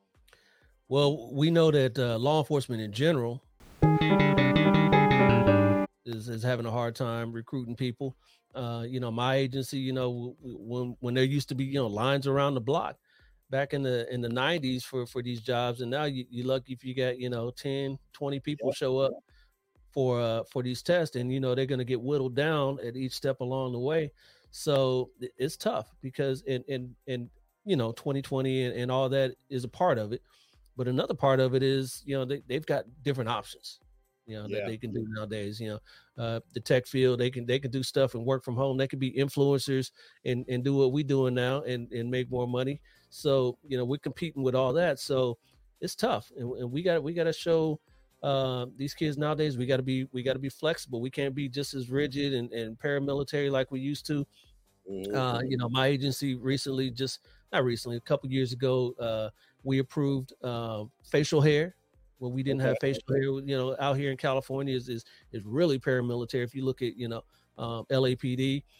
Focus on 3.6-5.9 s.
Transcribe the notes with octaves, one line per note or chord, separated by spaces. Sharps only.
D#3 G#4
D#3
G3
D3
C3 D4
D#3
G3
D#3
D3 G#4
C3
G3
A#2
G#2 D4